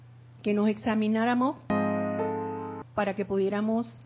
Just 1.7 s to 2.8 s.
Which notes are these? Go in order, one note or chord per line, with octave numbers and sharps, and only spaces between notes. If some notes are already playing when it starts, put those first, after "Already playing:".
Already playing: G#2 F3 G#3 C4 D#5
A4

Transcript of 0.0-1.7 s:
que nos examináramos